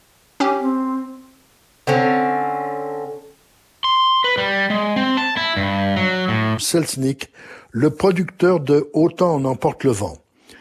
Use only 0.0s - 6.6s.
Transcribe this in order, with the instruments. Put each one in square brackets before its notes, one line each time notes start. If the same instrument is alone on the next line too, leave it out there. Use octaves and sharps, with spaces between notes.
[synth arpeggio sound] C#4 G4
[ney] C4
[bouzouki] D3 C4 C#4
[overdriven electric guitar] C6
B4
G3
G#3
C4
A5
E4
G2
F#3
A2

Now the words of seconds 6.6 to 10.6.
Selznick, le producteur de Autant en emporte le vent.